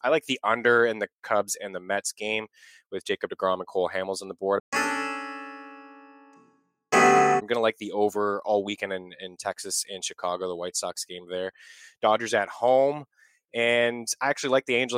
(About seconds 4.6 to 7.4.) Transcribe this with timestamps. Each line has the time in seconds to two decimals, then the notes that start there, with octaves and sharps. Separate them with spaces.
4.73 C#4 D4 A4
6.93 D3 F#3 G3 A3 B3 C#4